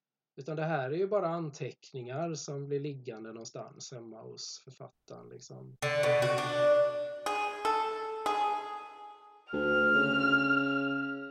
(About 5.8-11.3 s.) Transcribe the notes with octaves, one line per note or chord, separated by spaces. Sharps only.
D3
B2
F#4
D4
G#4
A4
G#4
D2 F6
C#3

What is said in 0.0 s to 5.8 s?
Utan det här är ju bara anteckningar som blir liggande någonstans hemma hos författaren. Liksom.